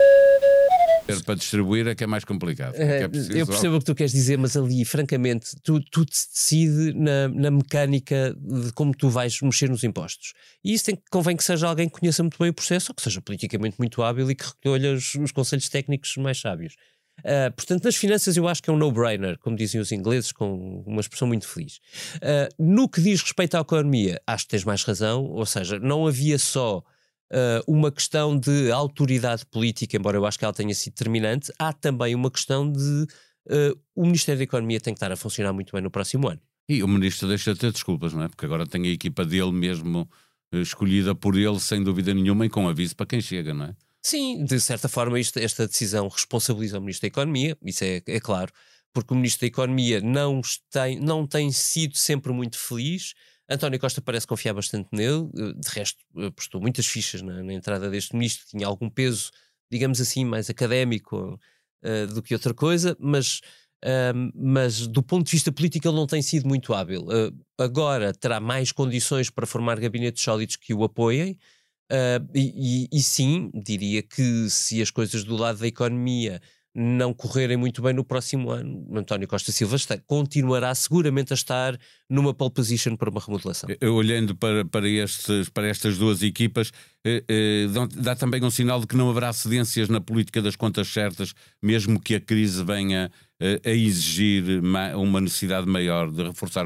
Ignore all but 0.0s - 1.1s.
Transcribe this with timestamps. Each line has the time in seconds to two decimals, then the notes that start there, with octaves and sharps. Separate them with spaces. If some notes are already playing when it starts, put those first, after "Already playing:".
Already playing: C#5
0.42 C#5
0.70 F#5
0.78 F5
0.87 E5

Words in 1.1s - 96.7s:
receber, para distribuir, é que é mais complicado. É é eu percebo o que tu queres dizer, mas ali, francamente, tu, tudo se decide na, na mecânica de como tu vais mexer nos impostos. E isso tem, convém que seja alguém que conheça muito bem o processo ou que seja politicamente muito hábil e que recolha os, os conselhos técnicos mais sábios. Ah, portanto, nas finanças eu acho que é um no-brainer, como dizem os ingleses, com uma expressão muito feliz. Ah, no que diz respeito à economia, acho que tens mais razão, ou seja, não havia só ah, uma questão de autoridade política, embora eu acho que ela tenha sido determinante, há também uma questão de Uh, o Ministério da Economia tem que estar a funcionar muito bem no próximo ano. E o ministro deixa de ter desculpas, não é? Porque agora tem a equipa dele mesmo eh, escolhida por ele, sem dúvida nenhuma, e com aviso para quem chega, não é? Sim, de certa forma isto- esta decisão responsabiliza o Ministro da Economia, isso é, é claro, porque o Ministro da Economia não tem, não tem sido sempre muito feliz. António Costa parece confiar bastante nele, uh, de resto uh, postou muitas fichas na, na entrada deste Ministro, tinha algum peso, digamos assim, mais académico uh, do que outra coisa, mas, mas do ponto de vista político ele não tem sido muito hábil. Uh, agora terá mais condições para formar gabinetes sólidos que o apoiem, Uh, e, e- e sim, diria que se as coisas do lado da economia não correrem muito bem no próximo ano, António Costa Silva está- continuará seguramente a estar numa pole position para uma remodelação. Eh, Olhando para, para, estes, para estas duas equipas, eh, eh, dá também um sinal de que não haverá cedências na política das contas certas, mesmo que a crise venha eh, a exigir ma- uma necessidade maior de reforçar